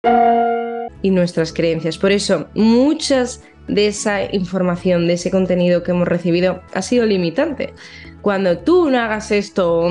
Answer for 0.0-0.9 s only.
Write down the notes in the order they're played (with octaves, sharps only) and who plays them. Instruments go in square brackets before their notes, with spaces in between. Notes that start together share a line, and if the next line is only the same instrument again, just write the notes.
[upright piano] A#3 F5 F#5